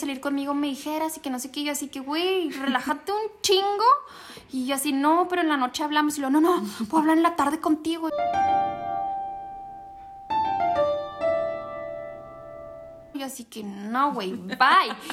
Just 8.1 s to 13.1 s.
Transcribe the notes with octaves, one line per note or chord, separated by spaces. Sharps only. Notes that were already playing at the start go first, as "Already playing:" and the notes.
Already playing: D5
F5
G5
G5
A5
G5
F5
D5
E5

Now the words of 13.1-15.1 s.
Y yo así que, no, güey, bye.